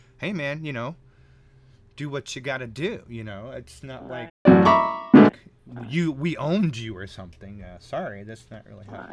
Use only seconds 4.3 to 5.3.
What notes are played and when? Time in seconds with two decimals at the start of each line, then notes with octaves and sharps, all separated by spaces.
4.45 A1 F#2 F#4 D5
4.65 E5 A#5 B5 C#6 D6
5.14 G#2 B2 D3 G#3 A3